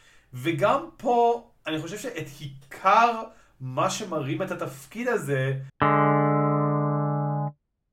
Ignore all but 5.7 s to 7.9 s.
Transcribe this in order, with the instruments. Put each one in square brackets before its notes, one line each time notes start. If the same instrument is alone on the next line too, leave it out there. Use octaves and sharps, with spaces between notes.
[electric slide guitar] D3 G#3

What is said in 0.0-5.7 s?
וגם פה, אני חושב שאת עיקר מה שמרים את התפקיד הזה,